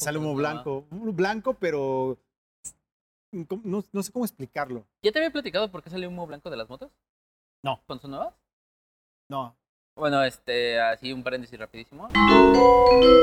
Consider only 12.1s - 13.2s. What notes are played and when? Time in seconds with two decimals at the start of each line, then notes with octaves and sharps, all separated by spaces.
12.15 G3 G#3 E4 C6 C#6
12.27 C#4 F#4 A4 A#4 E5 A#5
12.54 B4 C5 F#5 B5
12.87 C4 B4
13.02 E4 B4 C5 E6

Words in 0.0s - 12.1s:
Sale humo blanco. Blanco, pero... No, no sé cómo explicarlo. ¿Ya te había platicado por qué sale humo blanco de las motos? No. ¿Cuando son nuevas? No. Bueno, este, así un paréntesis rapidísimo.